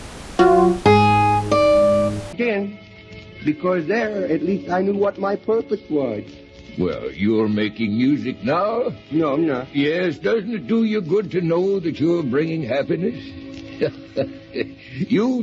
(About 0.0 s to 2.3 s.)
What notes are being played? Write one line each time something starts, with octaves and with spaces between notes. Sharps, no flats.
F#3 F4 F#4
G#2 G#4
D5